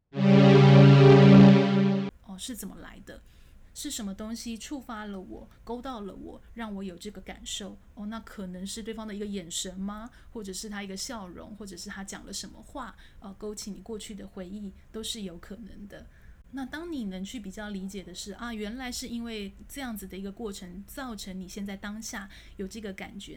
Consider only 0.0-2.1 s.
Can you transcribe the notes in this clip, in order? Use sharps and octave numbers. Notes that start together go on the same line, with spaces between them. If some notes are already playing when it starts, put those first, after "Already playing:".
C#3 G3